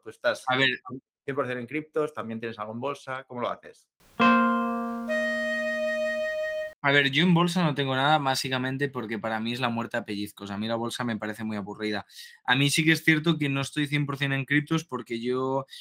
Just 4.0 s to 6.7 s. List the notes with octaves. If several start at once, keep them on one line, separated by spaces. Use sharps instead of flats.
A#3 C5
D#5